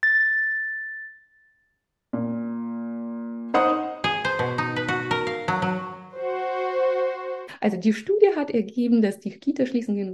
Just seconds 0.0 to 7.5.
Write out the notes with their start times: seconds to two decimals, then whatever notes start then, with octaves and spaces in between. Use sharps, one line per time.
0.03 A6
2.13 A#2
3.54 D#4 C5 F#5 D#6
4.04 G#4
4.25 C5
4.39 B2
4.58 D#4
4.76 B4
4.88 F#4
5.11 A#4
5.27 F5
5.48 F#3
5.62 F#3
6.14 F#4 C5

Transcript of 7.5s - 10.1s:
Also die Studie hat ergeben, dass die Kita-Schließungen